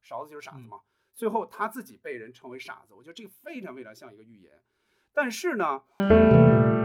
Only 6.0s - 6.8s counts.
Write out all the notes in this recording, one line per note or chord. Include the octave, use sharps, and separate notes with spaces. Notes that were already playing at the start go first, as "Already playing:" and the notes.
Already playing: G3
E2 A3
C3 E3 A#3
A#2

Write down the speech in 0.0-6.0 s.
勺子就是傻子嘛，最后他自己被人称为傻子，我觉得这个非常非常像一个预言。但是呢，